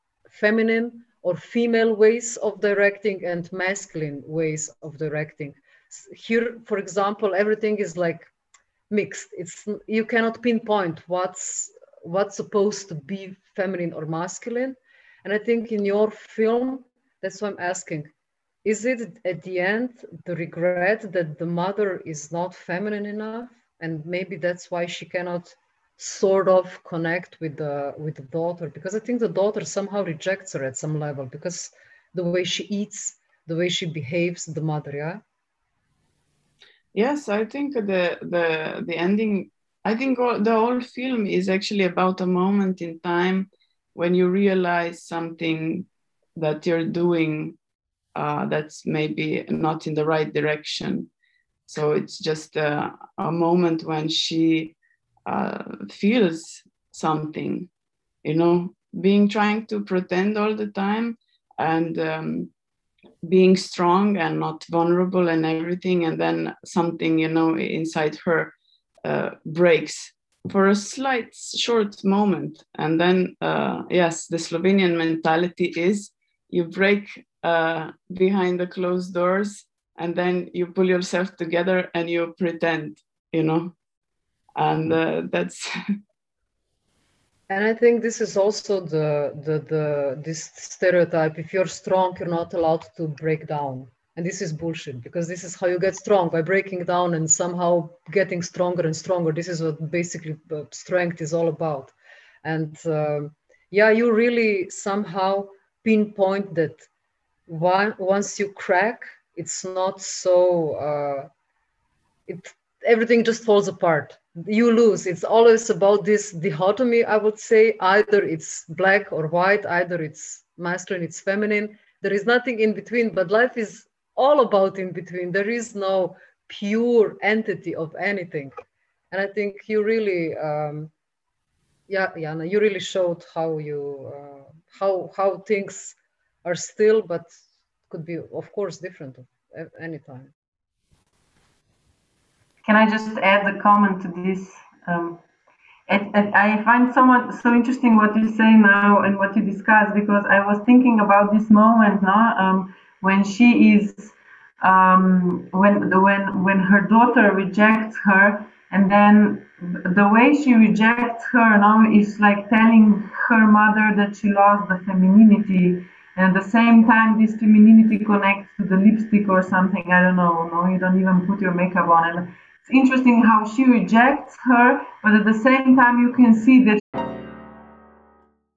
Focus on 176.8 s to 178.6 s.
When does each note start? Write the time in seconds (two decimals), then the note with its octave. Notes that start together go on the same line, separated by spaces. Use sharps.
176.94 D2 C3 F#3 C5 A#5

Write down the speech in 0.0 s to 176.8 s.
feminine or female ways of directing and masculine ways of directing. Here for example everything is like mixed. It's you cannot pinpoint what's what's supposed to be feminine or masculine. And i think in your film that's why i'm asking is it at the end the regret that the mother is not feminine enough? And maybe that's why she cannot sort of connect with the with the daughter because i think the daughter somehow rejects her at some level because the way she eats the way she behaves the mother yeah? Yes i think the the the ending i think the whole film is actually about a moment in time when you realize something that you're doing uh, that's maybe not in the right direction so it's just a, a moment when she uh, feels something, you know, being trying to pretend all the time and um, being strong and not vulnerable and everything. And then something, you know, inside her uh, breaks for a slight short moment. And then, uh, yes, the Slovenian mentality is you break uh, behind the closed doors and then you pull yourself together and you pretend you know and uh, that's and i think this is also the the the this stereotype if you're strong you're not allowed to break down and this is bullshit because this is how you get strong by breaking down and somehow getting stronger and stronger. This is what basically uh, strength is all about. And uh, yeah you really somehow pinpoint that one, once you crack it's not so uh, it everything just falls apart. You lose. It's always about this dichotomy i would say. Either it's black or white either it's masculine it's feminine. There is nothing in between but life is all about in between. There is no pure entity of anything. And I think you really, um, yeah, Jana, you really showed how you, uh, how, how things are still, but could be, of course, different at any time. Can I just add a comment to this? Um, and, and I find someone so interesting what you say now and what you discuss because I was thinking about this moment now um, when she is um, when the when when her daughter rejects her and then the way she rejects her now is like telling her mother that she lost the femininity. And at the same time this femininity connects to the lipstick or something. I don't know no? You don't even put your makeup on. And it's interesting how she rejects her but at the same time you can see that